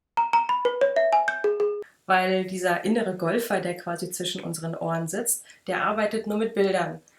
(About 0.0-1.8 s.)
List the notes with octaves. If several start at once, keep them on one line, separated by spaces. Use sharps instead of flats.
A#5
A#5
B5
B4
C#5
E5
G#5
G6
G#4
G#4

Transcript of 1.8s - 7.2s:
Weil dieser innere Golfer, der quasi zwischen unseren Ohren sitzt, der arbeitet nur mit Bildern.